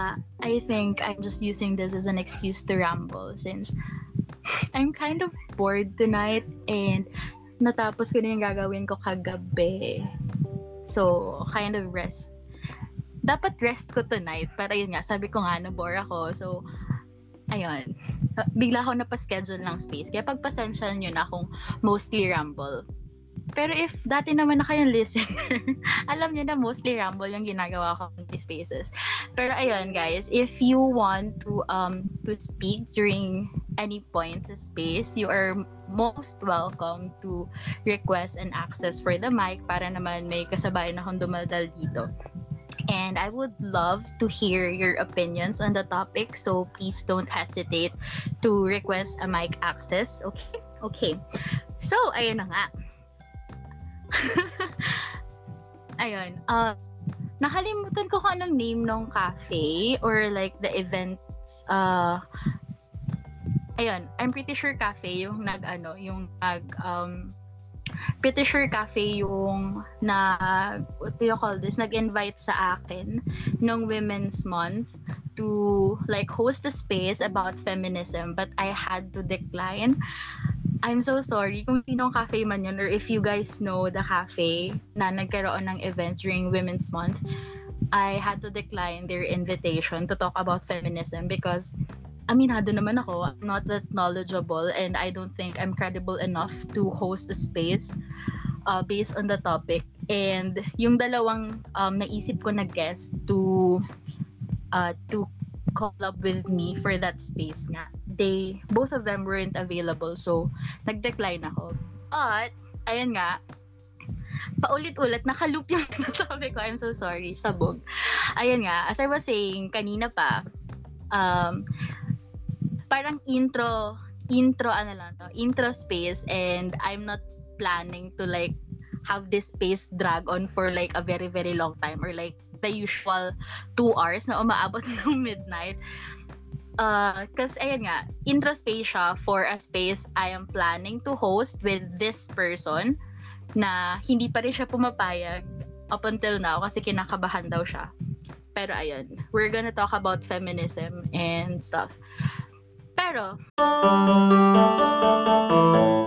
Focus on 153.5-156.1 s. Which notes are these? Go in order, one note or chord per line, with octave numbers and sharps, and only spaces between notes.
D4
G3
G3
G4
A3
D4
A3
A3
E3
A2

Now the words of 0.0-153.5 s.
I think I'm just using this as an excuse to ramble since I'm kind of bored tonight and natapos ko na yung gagawin ko kagabi. So, kind of rest. Dapat rest ko tonight. Pero yun nga, sabi ko nga, na-bore ako. So, ayun, bigla ako napaschedule ng space. Kaya pagpasensya nyo na kung mostly ramble. Pero if dati naman na kayong listener, alam niyo na mostly ramble yung ginagawa ko in these spaces. Pero ayun guys, if you want to um to speak during any point sa space, you are most welcome to request and access for the mic para naman may kasabayan akong dumaldal dito. And I would love to hear your opinions on the topic. So please don't hesitate to request a mic access. Okay? Okay. So, ayun na nga. ayun. Uh, nakalimutan ko kung anong name ng cafe or like the events uh, ayun, I'm pretty sure cafe yung nag ano, yung nag um pretty sure cafe yung na what do you call this? Nag-invite sa akin nung Women's Month to like host a space about feminism but I had to decline. I'm so sorry. Kung sinong cafe man yun or if you guys know the cafe na nagkaroon ng event during Women's Month I had to decline their invitation to talk about feminism because aminado naman ako, I'm not that knowledgeable and I don't think I'm credible enough to host a space uh, based on the topic. And yung dalawang um, naisip ko na guest to uh, to call up with me for that space nga. They, both of them weren't available so nag-decline ako. But, ayun nga, paulit-ulit, nakaloop yung sinasabi ko. I'm so sorry, sabog. Ayun nga, as I was saying kanina pa, um, parang intro, intro ano lang to, intro space and I'm not planning to like have this space drag on for like a very very long time or like the usual two hours na umaabot ng midnight. Uh, Kasi ayun nga, intro space siya for a space I am planning to host with this person na hindi pa rin siya pumapayag up until now kasi kinakabahan daw siya. Pero ayun, we're gonna talk about feminism and stuff. Pero,